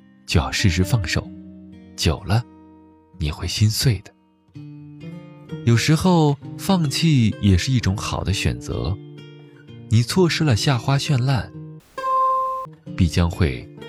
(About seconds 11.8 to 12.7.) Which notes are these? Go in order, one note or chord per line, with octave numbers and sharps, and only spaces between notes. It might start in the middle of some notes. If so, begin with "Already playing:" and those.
C5